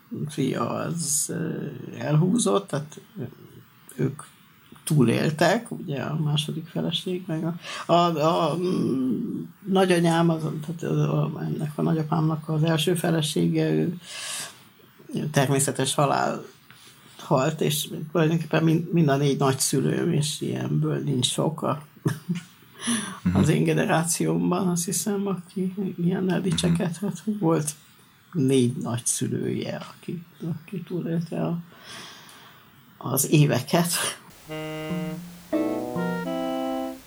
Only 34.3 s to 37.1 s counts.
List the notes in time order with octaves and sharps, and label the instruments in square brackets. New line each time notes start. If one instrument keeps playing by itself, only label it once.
[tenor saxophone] D#3
[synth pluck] F3
[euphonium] B2 [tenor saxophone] A3 [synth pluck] D#4 E4 D5
[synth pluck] F3 [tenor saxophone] A#4
[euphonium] C4 [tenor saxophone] E4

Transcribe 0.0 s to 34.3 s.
fia az elhúzott, tehát ők túléltek, ugye a második feleség, meg a, a, a mm, nagyanyám, az, tehát a, ennek a nagyapámnak az első felesége, ő természetes halál halt, és tulajdonképpen mind, mind a négy nagyszülőm, és ilyenből nincs sok a, az én generációmban, azt hiszem, aki ilyennel dicsekedhet, hogy volt négy nagyszülője, aki, aki túlélte a, az éveket,